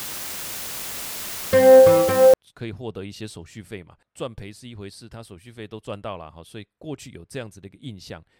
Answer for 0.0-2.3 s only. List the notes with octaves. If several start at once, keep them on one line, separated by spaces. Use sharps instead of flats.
C4
E3
C4